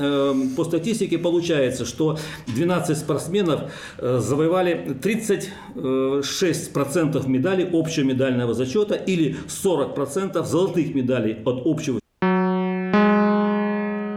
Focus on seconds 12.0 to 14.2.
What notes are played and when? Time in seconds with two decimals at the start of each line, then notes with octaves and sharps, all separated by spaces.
12.22 F#3
12.93 G#3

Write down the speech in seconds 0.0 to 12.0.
э, по статистике получается, что 12 спортсменов э, завоевали 36% медалей общего медального зачета или 40% золотых медалей от общего